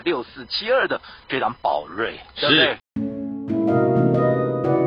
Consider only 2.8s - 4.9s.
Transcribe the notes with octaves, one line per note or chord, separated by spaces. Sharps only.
A3 C#4
G#3 A#3 E4
C3 A#3 F#4 A#4 D#5 F5
C3 E3 A3 A#3 C#4 D#4
B4 D#5
C#3 E4 F#4 B4 D5 F#5